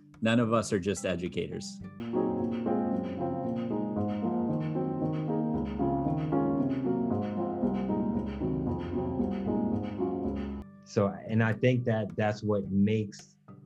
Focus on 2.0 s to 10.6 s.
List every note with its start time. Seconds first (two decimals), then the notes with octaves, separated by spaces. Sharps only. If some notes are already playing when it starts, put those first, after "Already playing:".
Already playing: A#2
2.13 F#3 C4 D#4 G#4
2.40 A#2
2.66 G#3 C4 F4 G#4
2.91 F#2
3.17 C#3 F3 C4 F4
3.44 A#2
3.70 G#3 D#4
3.96 G#2
4.22 F3 A#3
4.49 D#3
4.75 F#3 C4
5.01 D#3
5.28 A#3 D#4 G#4
5.54 C#2
5.79 C#3 F3 C4 F4
6.05 D#3
6.32 G#3 C#4 F4 A#4
6.58 C3
6.84 F#3 A#3
7.10 G#2
7.36 F3 C4 F4
7.62 C2
7.88 A#2 G#3 D#4
8.14 C#2
8.40 C3 D#3 F#3
8.66 F2
8.93 C3 F#3 C4
9.19 C2
9.45 A#2 G#3 D#4
9.72 G#2
9.98 F#3 C#4 F4
10.24 C#2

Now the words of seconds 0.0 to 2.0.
None of us are just educators.